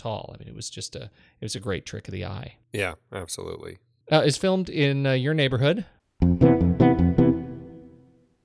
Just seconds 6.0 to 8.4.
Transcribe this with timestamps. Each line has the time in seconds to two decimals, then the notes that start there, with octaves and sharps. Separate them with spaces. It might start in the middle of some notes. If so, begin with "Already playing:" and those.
6.22 F2
6.41 C3 E3 B3
6.61 F2
6.80 C3 E3 B3
6.99 F2
7.18 C3 E3 B3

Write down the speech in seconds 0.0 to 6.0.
tall. I mean, it was just a it was a great trick of the eye. yeah, absolutely. Uh, it's filmed in uh, your neighborhood.